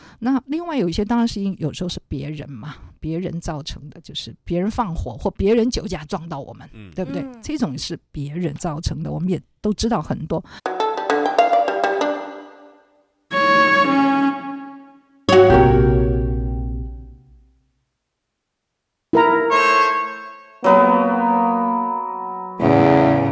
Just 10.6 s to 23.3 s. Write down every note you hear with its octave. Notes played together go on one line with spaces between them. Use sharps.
F#3
A4
G3
D3
G5
F5
D5
G3
G3
D4
C#5
C#4
F#4 C#5
A#1 C3 G4 A#4
E4 A#4 A#5
A3 C5 C#5
F#3 A#3 B3 A#4
E2 A2 C#3